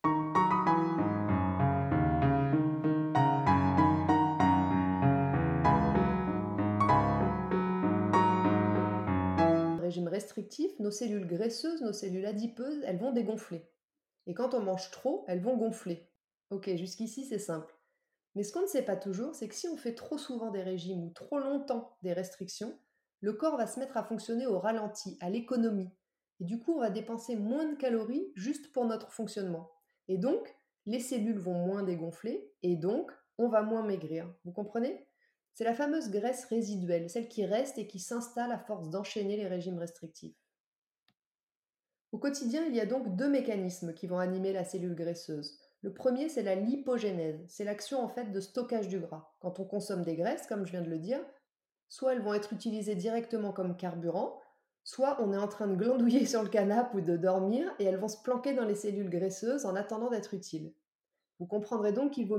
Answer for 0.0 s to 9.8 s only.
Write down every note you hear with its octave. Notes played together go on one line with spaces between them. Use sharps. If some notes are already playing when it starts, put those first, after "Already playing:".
D#3 A#5 C#6
F#3 A#5 C#6
B5 D#6
E3 G#5 B5
G#2
F#2
C#3
D#2
C#3
D#3
D#3
C#3 F#5 A#5
F#2 G#5 B5
D#3 G#5 B5
D#3 F#5 A#5
F#2 F#5 A#5
F#2
C#3
E2
C#2 G#5 B5
F#3
G#2
G#2
C#6
C#2 G#5 B5
F#3
F#3
G#2
F#3 A#5 C#6
G#2
F#3
F#2
E3 E5 G#5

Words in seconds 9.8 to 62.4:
régime restrictif, nos cellules graisseuses, nos cellules adipeuses, elles vont dégonfler. Et quand on mange trop, elles vont gonfler. Ok, jusqu'ici c'est simple. Mais ce qu'on ne sait pas toujours, c'est que si on fait trop souvent des régimes ou trop longtemps des restrictions, le corps va se mettre à fonctionner au ralenti, à l'économie. Et du coup, on va dépenser moins de calories juste pour notre fonctionnement. Et donc, les cellules vont moins dégonfler, et donc, on va moins maigrir. Vous comprenez? C'est la fameuse graisse résiduelle, celle qui reste et qui s'installe à force d'enchaîner les régimes restrictifs. Au quotidien, il y a donc deux mécanismes qui vont animer la cellule graisseuse. Le premier, c'est la lipogénèse. C'est l'action en fait de stockage du gras. Quand on consomme des graisses, comme je viens de le dire, soit elles vont être utilisées directement comme carburant, soit on est en train de glandouiller sur le canapé ou de dormir et elles vont se planquer dans les cellules graisseuses en attendant d'être utiles. Vous comprendrez donc qu'il vaut